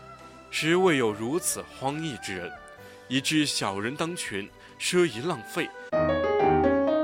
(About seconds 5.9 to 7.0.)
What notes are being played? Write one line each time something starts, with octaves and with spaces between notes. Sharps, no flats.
E2 D#3 D#5
C#5
G#4
E2 D#3 G4
C#4
D#4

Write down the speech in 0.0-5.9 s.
实未有如此荒逸之人，以致小人当权，奢夷浪费，